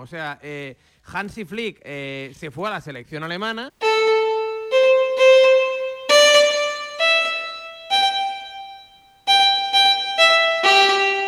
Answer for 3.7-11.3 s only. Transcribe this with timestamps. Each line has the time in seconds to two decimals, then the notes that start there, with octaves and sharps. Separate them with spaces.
3.82 A4
4.72 C5
5.18 C5
6.09 D5
7.00 E5
7.91 G5
9.28 G5
9.74 G5
10.18 E5
10.64 G4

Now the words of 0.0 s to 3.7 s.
O sea, eh, Hansi Flick eh, se fue a la selección alemana.